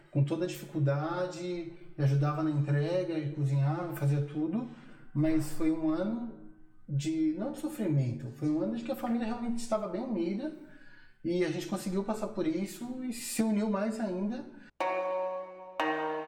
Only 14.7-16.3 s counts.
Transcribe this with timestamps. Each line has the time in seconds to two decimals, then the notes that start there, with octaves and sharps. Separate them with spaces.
14.80 F#3
15.80 D#3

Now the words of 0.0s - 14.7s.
com toda a dificuldade, ajudava na entrega, e cozinhava, fazia tudo, mas foi um ano de, não de sofrimento, foi um ano de que a família realmente estava bem unida, e a gente conseguiu passar por isso e se uniu mais ainda,